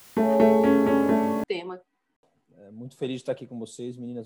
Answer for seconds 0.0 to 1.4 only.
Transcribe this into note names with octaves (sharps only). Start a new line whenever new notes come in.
C#3 A3
A3
C#4
D3 C#4
A3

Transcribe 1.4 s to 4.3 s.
tema. É, muito feliz de estar aqui com vocês, meninas.